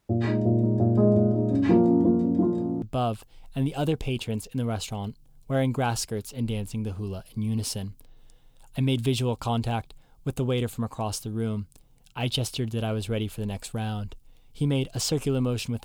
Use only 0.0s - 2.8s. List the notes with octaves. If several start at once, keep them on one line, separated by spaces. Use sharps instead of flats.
A#2
G#3 D#4
A#2
G#3 D#4
A#2
G#3 D#4
A#2
G#3 D#4
F#2
F3 A#3 F4
F#2
F3 A#3 F4
F#2
F3 A#3 F4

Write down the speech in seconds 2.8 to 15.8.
above and the other patrons in the restaurant wearing grass skirts and dancing the hula in unison. I made visual contact with the waiter from across the room. I gestured that I was ready for the next round. He made a circular motion with